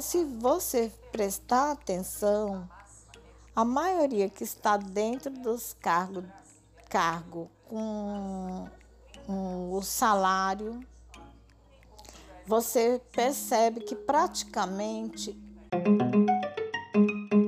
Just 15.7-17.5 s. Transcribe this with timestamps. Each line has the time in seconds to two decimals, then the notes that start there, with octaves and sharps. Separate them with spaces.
15.73 F3
15.86 G#3
16.00 B2
16.13 G#3
16.28 F#5
16.43 D5
16.58 A4
16.74 A#5
16.95 G#3
17.09 D#6
17.32 G#3